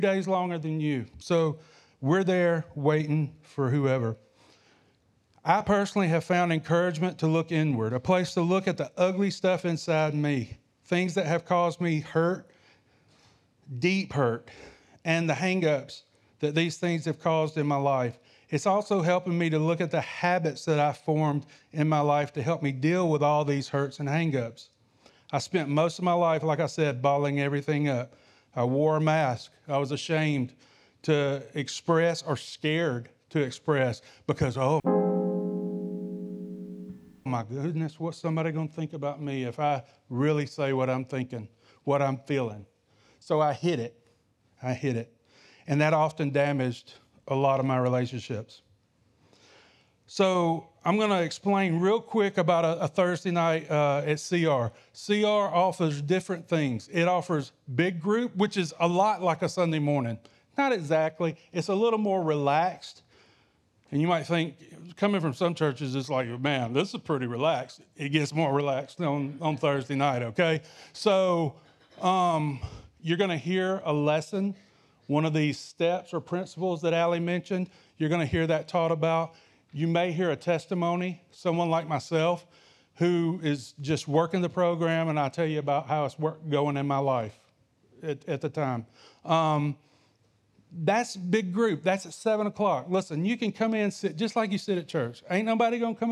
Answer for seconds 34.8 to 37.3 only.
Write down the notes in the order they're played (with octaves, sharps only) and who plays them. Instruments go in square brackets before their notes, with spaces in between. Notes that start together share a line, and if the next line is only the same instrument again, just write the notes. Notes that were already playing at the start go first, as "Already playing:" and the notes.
[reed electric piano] F3 F#3 A#3 C4 D#4 G#4